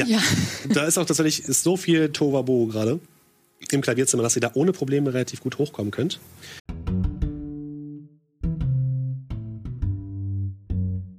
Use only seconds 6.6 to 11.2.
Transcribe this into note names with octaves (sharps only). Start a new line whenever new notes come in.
E2
F#2
D3
D3
E3
C3
A2
B2
G2
F#2